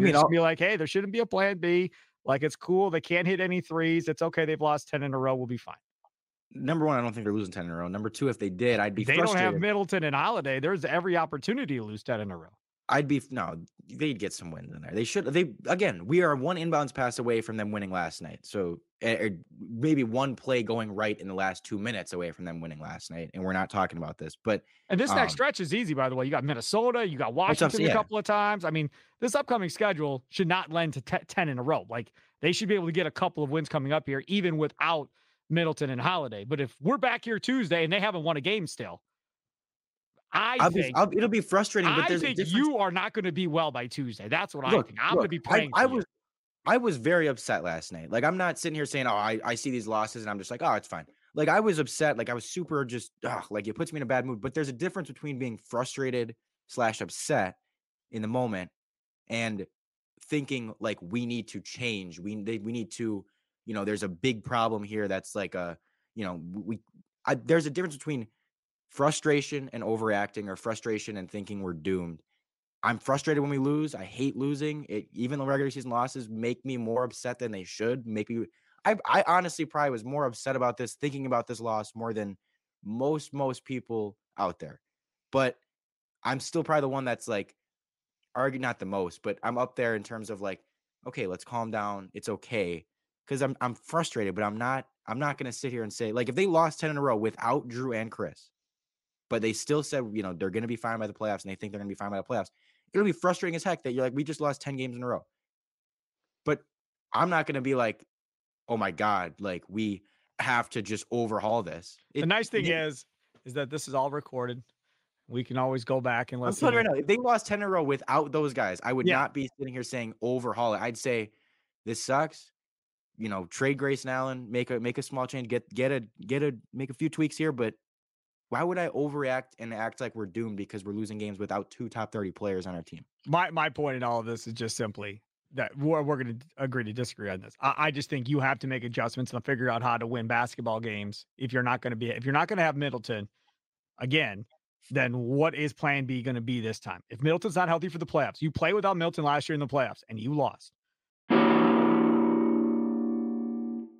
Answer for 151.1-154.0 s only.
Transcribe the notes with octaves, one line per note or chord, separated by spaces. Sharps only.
A#3 D4 E4 F#4 G4 C#5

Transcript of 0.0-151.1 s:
I You're mean, just I'll- gonna be like, hey, there shouldn't be a plan B. Like it's cool. They can't hit any threes. It's okay. They've lost 10 in a row. We'll be fine. Number one, I don't think they're losing 10 in a row. Number two, if they did, I'd be They don't have Middleton and Holiday. There's every opportunity to lose 10 in a row. I'd be no, they'd get some wins in there. They should. They again, we are one inbounds pass away from them winning last night. So or maybe one play going right in the last two minutes away from them winning last night. And we're not talking about this, but And this next Um, stretch is easy, by the way. You got Minnesota, you got Washington saying, a couple of times. I mean, this upcoming schedule should not lend to te- 10 in a row. Like they should be able to get a couple of wins coming up here, even without Middleton and Holiday. But if we're back here Tuesday and they haven't won a game still, I I'll be, think, I'll, it'll be frustrating. But I there's think you are not going to be well by Tuesday. That's what I Look, think. I'm going to be look, I- I, was, I was very upset last night. Like I'm not sitting here saying, "Oh, I, I see these losses," and I'm just like, "Oh, it's fine." Like I was upset. Like I was super just, ugh, like it puts me in a bad mood. But there's a difference between being frustrated slash upset in the moment and thinking like we need to change. We they, we need to, you know, there's a big problem here. That's like a, you know, we. I, there's a difference between frustration and overacting or frustration and thinking we're doomed. I'm frustrated when we lose. I hate losing. It, even the regular season losses make me more upset than they should. Make me. I, I honestly probably was more upset about this, thinking about this loss more than most most people out there. But I'm still probably the one that's like, argue not the most, but I'm up there in terms of like, okay, let's calm down. It's okay because I'm I'm frustrated, but I'm not. I'm not to sit here and say like if they lost ten in a row without Jrue and Chris, but they still said you know they're going to be fine by the playoffs and they think they're going to be fine by the playoffs it'll be frustrating as heck that you're like, we just lost 10 games in a row. But I'm not going to be like, oh my God, like we have to just overhaul this. the nice thing they- is, is that this is all recorded. We can always go back and listen. right now, if they lost 10 in a row without those guys, I would Yeah. not be sitting here saying overhaul it. I'd say this sucks. you know, trade Grayson Allen, make a make a small change, get get a get a make a few tweaks here, but why would I overreact and act like we're doomed because we're losing games without two top 30 players on our team? My my point in all of this is just simply that we're, we're going to agree to disagree on this. I, I, just think you have to make adjustments and figure out how to win basketball games if you're not going to be if you're not going to have Middleton again. Then what is Plan B going to be this time? If Middleton's not healthy for the playoffs, you play without Milton last year in the playoffs and you lost.